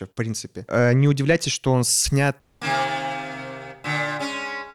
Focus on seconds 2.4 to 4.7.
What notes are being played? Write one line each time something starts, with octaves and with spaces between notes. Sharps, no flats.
C3 D#3 A#3
A#2 D3
G#3 C#4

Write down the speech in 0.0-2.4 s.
в принципе. Э, не удивляйтесь, что он снят